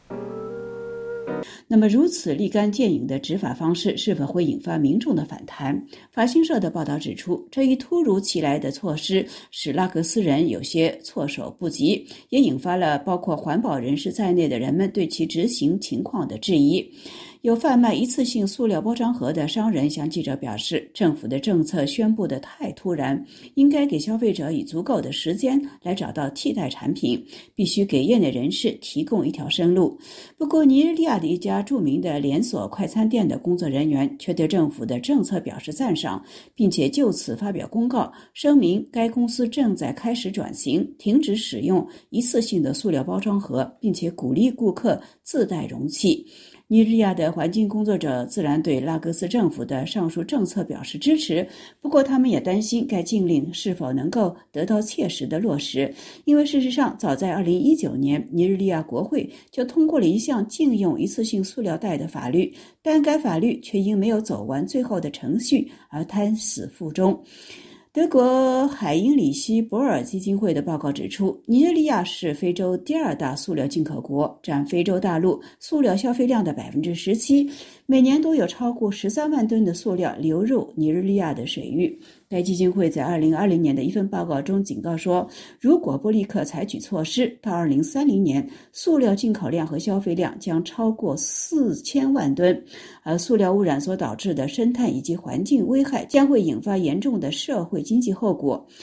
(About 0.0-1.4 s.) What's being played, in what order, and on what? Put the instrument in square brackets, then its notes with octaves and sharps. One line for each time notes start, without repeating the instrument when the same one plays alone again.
[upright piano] B2 G3 A#3 C#4 [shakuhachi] G#4
[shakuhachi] A4
A#4
[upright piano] D3 F#3 B3 D#4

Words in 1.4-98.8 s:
那么，如此立竿见影的执法方式是否会引发民众的反弹？法新社的报道指出，这一突如其来的措施使拉格斯人有些措手不及，也引发了包括环保人士在内的人们对其执行情况的质疑。有贩卖一次性塑料包装盒的商人向记者表示，政府的政策宣布的太突然，应该给消费者以足够的时间来找到替代产品，必须给业内人士提供一条生路。不过，尼日利亚的一家著名的连锁快餐店的工作人员却对政府的政策表示赞赏，并且就此发表公告，声明该公司正在开始转型，停止使用一次性的塑料包装盒，并且鼓励顾客自带容器。尼日利亚的环境工作者自然对拉各斯政府的上述政策表示支持，不过他们也担心该禁令是否能够得到切实的落实，因为事实上，早在2019年，尼日利亚国会就通过了一项禁用一次性塑料袋的法律，但该法律却因没有走完最后的程序而胎死腹中。德国海因里希·博尔基金会的报告指出，尼日利亚是非洲第二大塑料进口国，占非洲大陆塑料消费量的百分之十七。每年都有超过十三万吨的塑料流入尼日利亚的水域。该基金会在二零二零年的一份报告中警告说，如果不立刻采取措施，到二零三零年，塑料进口量和消费量将超过四千万吨，而塑料污染所导致的生态以及环境危害将会引发严重的社会经济后果。